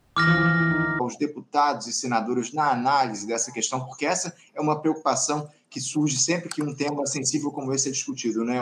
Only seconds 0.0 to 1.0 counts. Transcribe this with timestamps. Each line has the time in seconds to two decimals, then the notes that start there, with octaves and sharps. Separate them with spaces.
0.16 E3 D6 F6 A#6
0.27 F3
0.37 E3
0.60 E3
0.71 D#3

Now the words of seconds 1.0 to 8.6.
aos deputados e senadores na análise dessa questão, porque essa é uma preocupação que surge sempre que um tema sensível como esse é discutido, né,